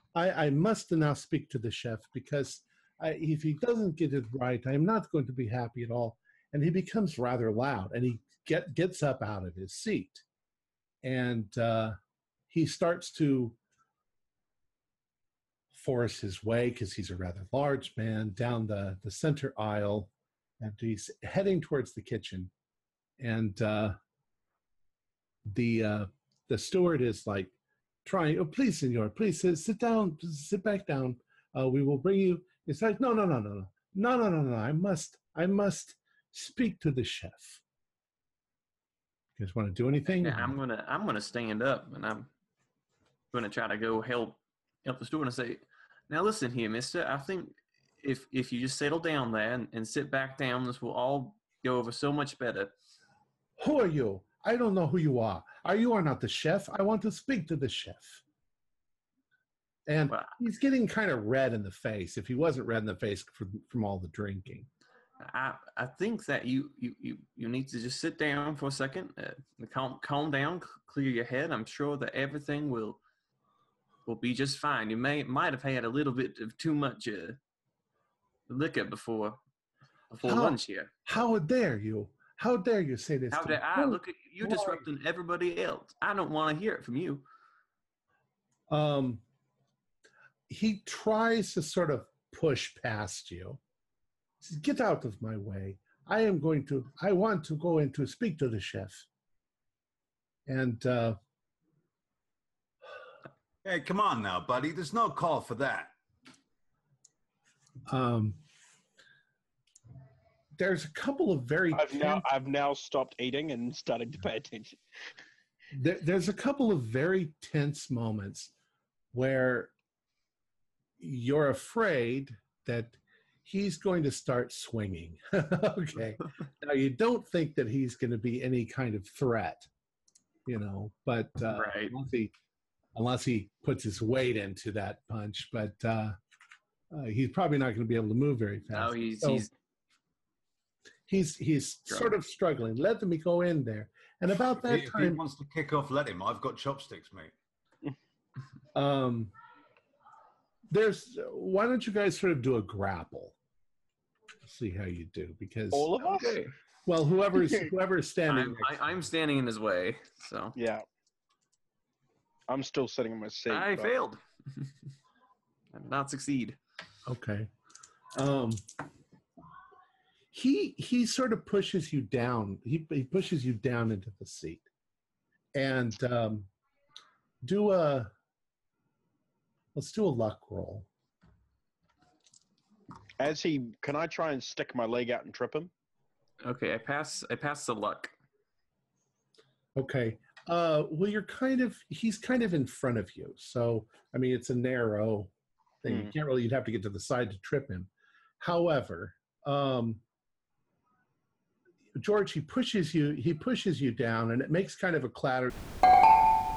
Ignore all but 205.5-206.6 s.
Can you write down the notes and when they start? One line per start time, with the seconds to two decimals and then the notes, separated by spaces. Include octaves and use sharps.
205.83 F#5
205.93 G5
206.03 A5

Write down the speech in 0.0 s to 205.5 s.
I I must now speak to the chef because I, if he doesn't get it right, I'm not going to be happy at all. And he becomes rather loud, and he get gets up out of his seat, and uh, he starts to force his way because he's a rather large man down the the center aisle, and he's heading towards the kitchen, and uh, the uh, the steward is like trying. Oh, please, senor, please sit, down, sit back down. Uh, we will bring you. It's like no, no, no, no, no, no, no, no, no. I must, I must speak to the chef. You guys want to do anything? Yeah, I'm gonna I'm gonna stand up and I'm gonna try to go help help the steward and I say, now listen here, Mister. I think if if you just settle down there and, and sit back down, this will all go over so much better. Who are you? I don't know who you are. Are you are not the chef? I want to speak to the chef. And he's getting kind of red in the face. If he wasn't red in the face from, from all the drinking. I I think that you you you, you need to just sit down for a second, uh, calm calm down, c- clear your head. I'm sure that everything will will be just fine. You may might have had a little bit of too much uh, liquor before before How- lunch here. How dare you? How dare you say this? How dare? I look at you? You're disrupting everybody else. I don't want to hear it from you. um, he tries to sort of push past you. He says, Get out of my way. I am going to, I want to go in to speak to the chef. And uh, Hey, come on now, buddy. There's no call for that. um, there's a couple of very I've now tense- I've now stopped eating and starting to pay attention. there, there's a couple of very tense moments where you're afraid that he's going to start swinging. okay. now, you don't think that he's going to be any kind of threat, you know, but uh, Right. unless, he, unless he puts his weight into that punch, but uh, uh, he's probably not going to be able to move very fast. No, he's So- he's he's he's sort of struggling. Let me go in there. And about that if he wants to kick off, let him. I've got chopsticks, mate. um there's why don't you guys sort of do a grapple see how you do because All of us? okay. well whoever's whoever's standing I'm, I, I'm standing in his way, so Yeah. I'm still sitting in my seat. I but- failed. I did not succeed. okay um he he sort of pushes you down he, he pushes you down into the seat and um do a let's do a luck roll As he, can I try and stick my leg out and trip him? Okay, I pass. I pass the luck. Okay. Uh, well, you're kind of, he's kind of in front of you. So, I mean, it's a narrow thing. You Hmm. can't really, you'd have to get to the side to trip him. However, um, George, he pushes you, he pushes you down and it makes kind of a clatter